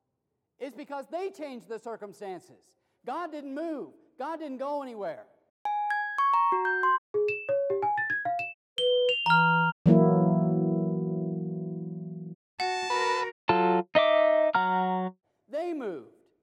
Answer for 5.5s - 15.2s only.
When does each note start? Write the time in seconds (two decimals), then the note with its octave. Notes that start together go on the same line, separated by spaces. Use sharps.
5.65 G#5
5.90 G#6
6.18 C#6
6.34 A#5
6.52 F#4
6.65 G6
6.83 C6
7.14 G#4
7.28 E7
7.49 C#5
7.70 G4
7.82 G#5
7.98 A6
8.10 G#6
8.25 F5
8.39 E7
8.78 B4 G7
9.09 F7
9.26 E3 A#5 F6
9.86 E3 F#3 A#3 E4
12.60 F#4 F#5 A5
12.90 F#4 A#4 B4
13.49 F#3 F4 A4 A5
13.95 D#4 D#5 E5 D6
14.55 F#3 F#5 A#5 F6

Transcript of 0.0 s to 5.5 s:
It's because they changed the circumstances. God didn't move, God didn't go anywhere.